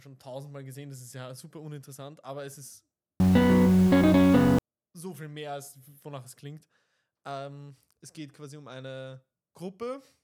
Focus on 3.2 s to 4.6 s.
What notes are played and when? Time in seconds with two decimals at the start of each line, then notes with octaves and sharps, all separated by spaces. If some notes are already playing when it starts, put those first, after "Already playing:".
Already playing: F#2
3.35 B3
3.50 F#3
3.92 F#2 C#4
4.04 D#4
4.14 C#4
4.34 C#3 B3